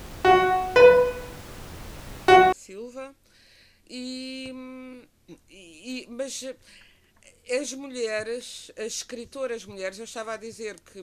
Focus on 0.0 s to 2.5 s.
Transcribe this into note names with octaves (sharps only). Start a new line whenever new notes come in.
F#4
B4
F#4